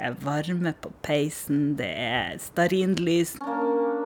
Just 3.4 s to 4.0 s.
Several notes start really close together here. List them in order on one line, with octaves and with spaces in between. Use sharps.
C#4 D4 A#3